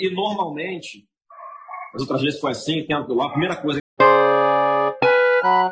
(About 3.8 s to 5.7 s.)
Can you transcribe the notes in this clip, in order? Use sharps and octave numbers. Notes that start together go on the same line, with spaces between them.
C#3 G#4 C5 D5
B4 G#5 F6
F#3 B5 F#6